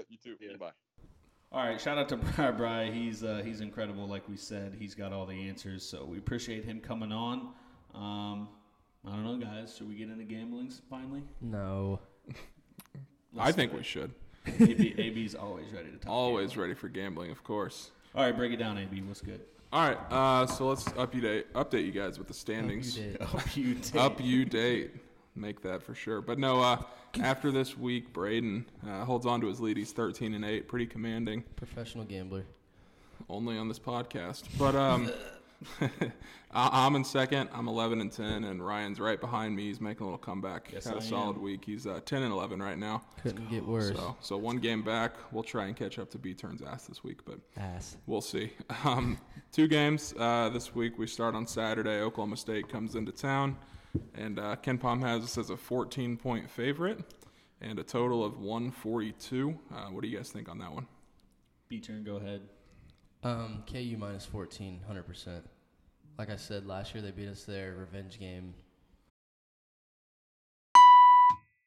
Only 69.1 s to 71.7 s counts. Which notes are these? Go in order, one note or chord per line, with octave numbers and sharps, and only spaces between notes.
B5